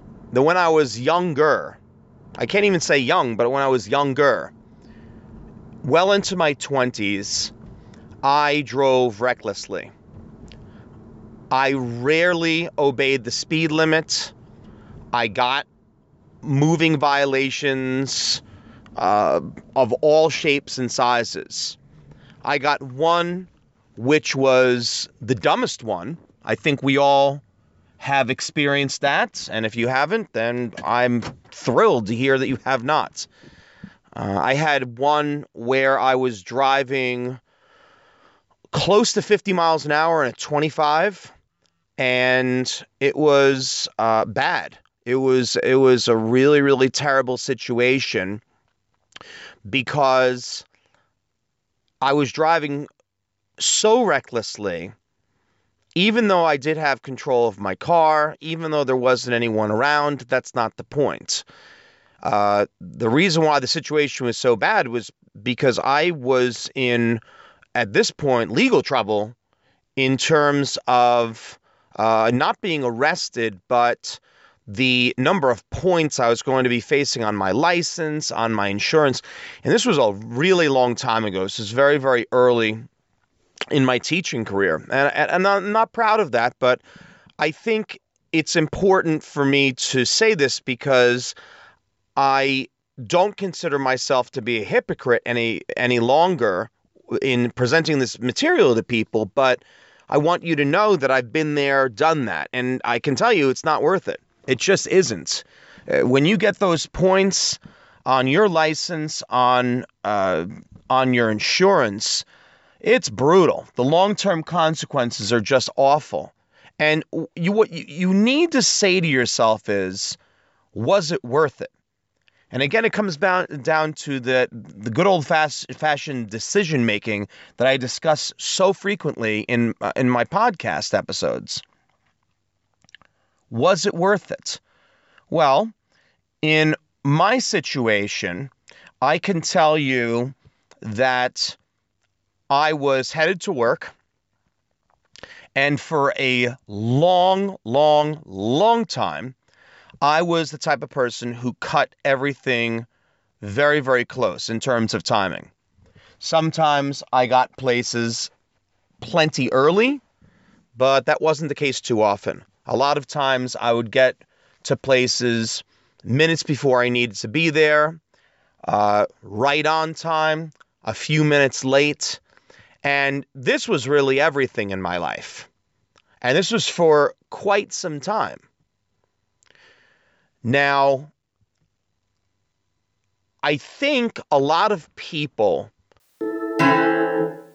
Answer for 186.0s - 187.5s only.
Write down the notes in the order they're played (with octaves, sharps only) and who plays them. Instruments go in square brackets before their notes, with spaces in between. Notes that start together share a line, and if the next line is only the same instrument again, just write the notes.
[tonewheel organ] E4 A4
[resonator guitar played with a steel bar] E3 C4 C#4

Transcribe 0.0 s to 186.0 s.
that when I was younger, I can't even say young, but when I was younger, well into my 20s, I drove recklessly. I rarely obeyed the speed limit. I got moving violations uh, of all shapes and sizes. I got one which was the dumbest one. I think we all have experienced that. And if you haven't, then I'm thrilled to hear that you have not. Uh, I had one where I was driving close to 50 miles an hour in a 25, and it was uh, bad. It was it was a really really terrible situation because I was driving so recklessly even though I did have control of my car, even though there wasn't anyone around, that's not the point. Uh, the reason why the situation was so bad was because I was in, at this point, legal trouble in terms of uh, not being arrested, but the number of points I was going to be facing on my license, on my insurance. And this was a really long time ago. This is very, very early in my teaching career. And, and I'm not proud of that, but I think it's important for me to say this because I don't consider myself to be a hypocrite any any longer in presenting this material to people, but I want you to know that I've been there, done that, and I can tell you it's not worth it. It just isn't. Uh, when you get those points on your license, on uh, on your insurance, it's brutal. The long-term consequences are just awful. And you what you need to say to yourself is, was it worth it? And again, it comes down down to the the good old fast fashioned decision making that I discuss so frequently in uh, in my podcast episodes. Was it worth it? Well, in my situation, I can tell you that I was headed to work. And for a long, long, long time, I was the type of person who cut everything very, very close in terms of timing. Sometimes I got places plenty early, but that wasn't the case too often. A lot of times I would get to places minutes before I needed to be there, uh, right on time, a few minutes late. And this was really everything in my life. And this was for quite some time. Now, I think a lot of people